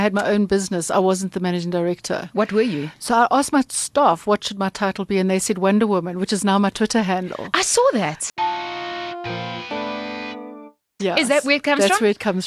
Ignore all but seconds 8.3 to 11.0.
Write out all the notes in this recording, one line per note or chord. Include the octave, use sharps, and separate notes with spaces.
D#4 F4 F#4 A5
A#2 F3 B4 G5
A3 B3 D4 D6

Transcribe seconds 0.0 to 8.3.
had my own business, I wasn't the managing director. what were you? So I asked my staff what should my title be, and they said Wonder Woman, which is now my Twitter handle. I saw that.